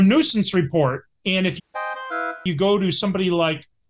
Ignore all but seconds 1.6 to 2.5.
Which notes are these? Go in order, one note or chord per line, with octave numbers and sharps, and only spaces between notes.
C5 D#5 G5 G#5
C5 C6
E4 B4 F5